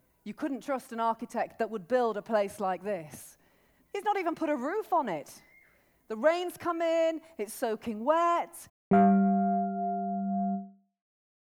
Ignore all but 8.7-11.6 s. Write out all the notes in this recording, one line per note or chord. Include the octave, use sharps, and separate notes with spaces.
G3 F5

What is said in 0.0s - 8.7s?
You couldn't trust an architect that would build a place like this. He's not even put a roof on it. The rain's come in, it's soaking wet,